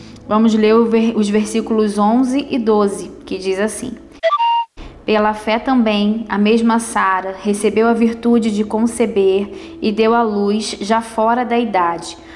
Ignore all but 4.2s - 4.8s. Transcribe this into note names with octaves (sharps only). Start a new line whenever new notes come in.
E5
D6
A#5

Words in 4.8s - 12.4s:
Pela fé também, a mesma Sara recebeu a virtude de conceber e deu à luz já fora da idade,